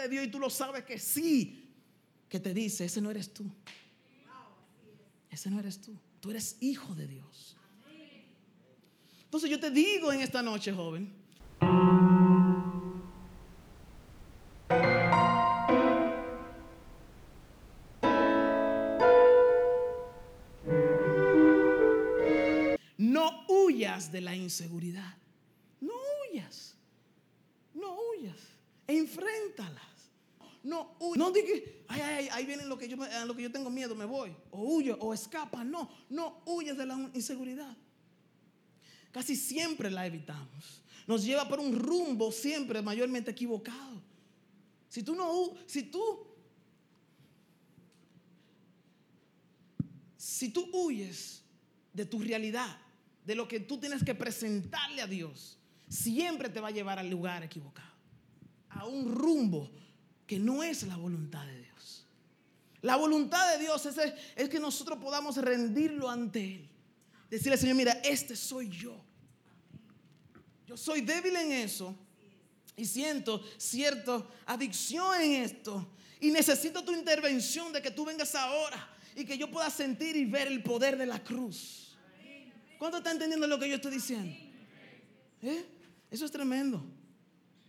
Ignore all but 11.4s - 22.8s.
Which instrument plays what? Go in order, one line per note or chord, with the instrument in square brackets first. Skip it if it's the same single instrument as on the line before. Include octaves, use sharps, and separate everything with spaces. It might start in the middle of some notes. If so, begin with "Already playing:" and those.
[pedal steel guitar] F3 F#3
[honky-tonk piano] F3 B4 F#5
[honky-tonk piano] A#2 F3 [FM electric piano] C7
[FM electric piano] F5 C6 [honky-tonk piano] A#5
[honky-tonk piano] B3 C4 E4
[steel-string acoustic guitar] A3 C#4 D#4 E4
A4 B4 F5
[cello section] D3 D#3 [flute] B4
[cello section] G4
[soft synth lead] D#4
A4
[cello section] D#4 C#5 F5 [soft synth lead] A#4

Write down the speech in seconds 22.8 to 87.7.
no huyas de la inseguridad. No huyas. No huyas. Enfréntalas. no huye. No diga, ay, ay, ahí viene lo que, yo, lo que yo tengo miedo, me voy. O huye o escapa. No, no huyes de la inseguridad. Casi siempre la evitamos. Nos lleva por un rumbo siempre mayormente equivocado. Si tú no, si tú, si tú huyes de tu realidad, de lo que tú tienes que presentarle a Dios, siempre te va a llevar al lugar equivocado, a un rumbo que no es la voluntad de Dios. La voluntad de Dios es, es que nosotros podamos rendirlo ante Él. Decirle, Señor, mira, este soy yo. Yo soy débil en eso y siento cierta adicción en esto. Y necesito tu intervención de que tú vengas ahora y que yo pueda sentir y ver el poder de la cruz. ¿Cuánto está entendiendo lo que yo estoy diciendo? ¿Eh? Eso es tremendo.